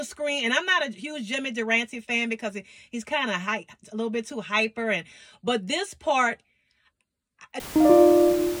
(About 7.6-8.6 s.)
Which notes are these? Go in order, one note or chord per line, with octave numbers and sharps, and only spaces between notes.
D#4 F4 D5 F5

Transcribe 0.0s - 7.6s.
screen. And I'm not a huge Jimmy Durante fan because he, he's kind of hype, a little bit too hyper. And but this part, uh,